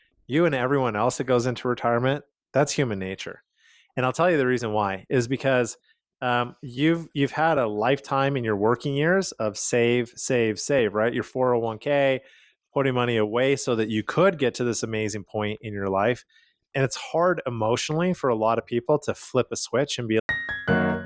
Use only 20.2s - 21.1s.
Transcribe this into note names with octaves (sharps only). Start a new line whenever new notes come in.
A#6
G#6
F#2 D#3 F#3 A#3 F#6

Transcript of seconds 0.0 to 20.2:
You and everyone else that goes into retirement, that's human nature. And I'll tell you the reason why is because um, you've you've had a lifetime in your working years of save, save, save, right? Your 401k, putting money away so that you could get to this amazing point in your life. And it's hard emotionally for a lot of people to flip a switch and be